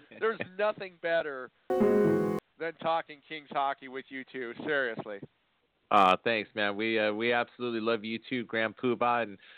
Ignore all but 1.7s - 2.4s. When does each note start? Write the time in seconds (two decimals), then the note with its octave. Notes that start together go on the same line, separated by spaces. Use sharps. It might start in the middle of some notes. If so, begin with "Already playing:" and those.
Already playing: C4 F#4
1.80 G#3
2.04 E3